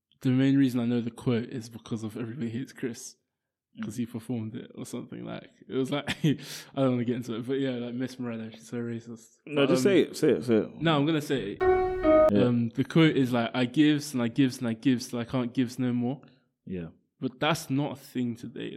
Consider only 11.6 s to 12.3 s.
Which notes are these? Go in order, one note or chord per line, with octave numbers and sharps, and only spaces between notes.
F#4
D#4